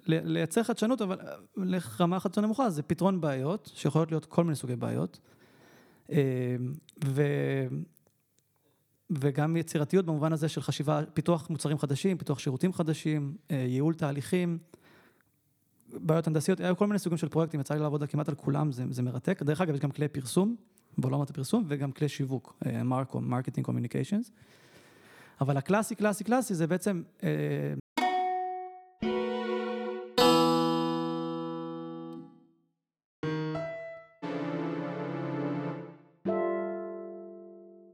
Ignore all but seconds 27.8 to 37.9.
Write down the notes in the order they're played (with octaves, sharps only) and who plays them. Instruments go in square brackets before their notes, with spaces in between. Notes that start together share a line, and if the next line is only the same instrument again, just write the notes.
[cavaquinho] D#4 F#4
[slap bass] A3 [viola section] F#4 A#4 B4
[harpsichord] E3 B3
[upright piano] D#3
E5
[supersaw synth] C#3 E3 F3 D4 A4
[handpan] G3 F4 A4 E5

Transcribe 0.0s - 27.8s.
בעיות. לייצר חדשנות, אבל אה, לרמה חדשנות נמוכה, זה פתרון בעיות, שיכולות להיות כל מיני סוגי בעיות. אה, ו... וגם יצירתיות במובן הזה של חשיבה, פיתוח מוצרים חדשים, פיתוח שירותים חדשים, אה, ייעול תהליכים, בעיות הנדסיות, היו כל מיני סוגים של פרויקטים, יצא לי לעבוד כמעט על כולם, זה, זה מרתק. דרך אגב, יש גם כלי פרסום, בעולמות הפרסום, וגם כלי שיווק, marcom, marketing communications. אבל הקלאסי, קלאסי, קלאסי, זה בעצם, אה,